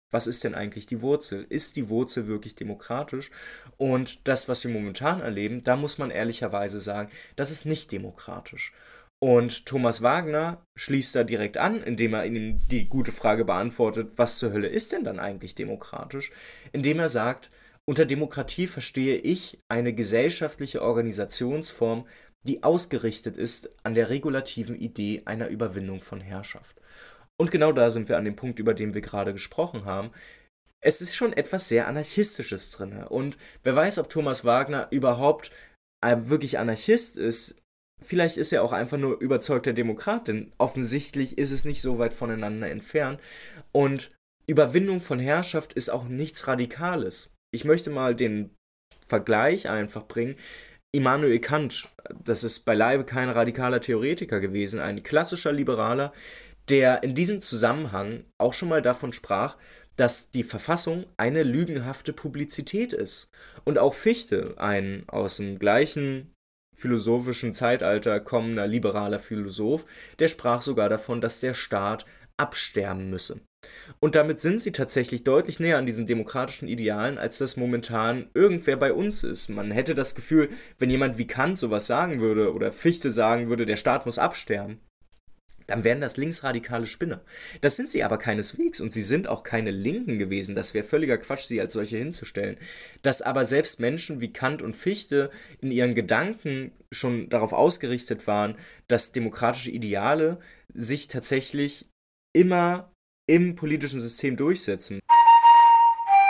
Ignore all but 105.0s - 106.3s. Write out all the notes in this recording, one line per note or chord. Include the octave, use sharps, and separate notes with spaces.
A#5
A#5
A#5
G5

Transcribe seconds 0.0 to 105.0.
was ist denn eigentlich die Wurzel? Ist die Wurzel wirklich demokratisch? Und das, was wir momentan erleben, da muss man ehrlicherweise sagen, das ist nicht demokratisch. Und Thomas Wagner schließt da direkt an, indem er ihnen die gute Frage beantwortet, was zur Hölle ist denn dann eigentlich demokratisch? Indem er sagt, unter Demokratie verstehe ich eine gesellschaftliche Organisationsform, die ausgerichtet ist an der regulativen Idee einer Überwindung von Herrschaft. Und genau da sind wir an dem Punkt, über den wir gerade gesprochen haben. Es ist schon etwas sehr Anarchistisches drin. Und wer weiß, ob Thomas Wagner überhaupt wirklich Anarchist ist, Vielleicht ist er auch einfach nur überzeugter Demokrat, denn offensichtlich ist es nicht so weit voneinander entfernt. Und Überwindung von Herrschaft ist auch nichts Radikales. Ich möchte mal den Vergleich einfach bringen. Immanuel Kant, das ist beileibe kein radikaler Theoretiker gewesen, ein klassischer Liberaler, der in diesem Zusammenhang auch schon mal davon sprach, dass die Verfassung eine lügenhafte Publizität ist. Und auch Fichte, ein aus dem gleichen philosophischen Zeitalter kommender liberaler Philosoph, der sprach sogar davon, dass der Staat absterben müsse. Und damit sind sie tatsächlich deutlich näher an diesen demokratischen Idealen, als das momentan irgendwer bei uns ist. Man hätte das Gefühl, wenn jemand wie Kant sowas sagen würde oder Fichte sagen würde, der Staat muss absterben, dann wären das linksradikale Spinner. Das sind sie aber keineswegs und sie sind auch keine Linken gewesen. Das wäre völliger Quatsch, sie als solche hinzustellen. Dass aber selbst Menschen wie Kant und Fichte in ihren Gedanken schon darauf ausgerichtet waren, dass demokratische Ideale sich tatsächlich immer im politischen System durchsetzen